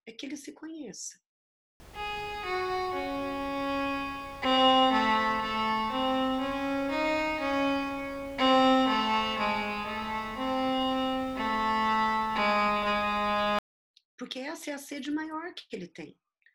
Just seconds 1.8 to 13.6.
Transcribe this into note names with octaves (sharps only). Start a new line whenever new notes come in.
G#4
F#4
C#4
C4
A3
A3
C4
C#4
D#4
C#4
C4
A3
G#3
A3
C4
A3
G#3
G#3